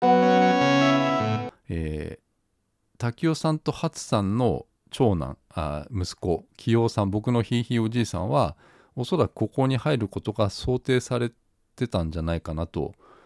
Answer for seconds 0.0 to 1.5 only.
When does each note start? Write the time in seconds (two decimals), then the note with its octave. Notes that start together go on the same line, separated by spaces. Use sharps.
0.02 F#3 B3
0.22 C#4
0.42 C#4
0.61 C#3
0.81 E4
1.00 E4
1.20 A2